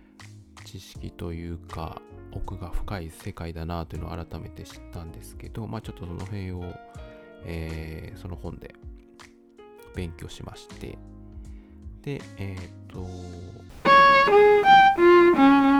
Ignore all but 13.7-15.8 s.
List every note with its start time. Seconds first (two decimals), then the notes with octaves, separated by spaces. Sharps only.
13.87 C#5
14.31 G#4
14.67 G5
14.99 F4
15.36 C#4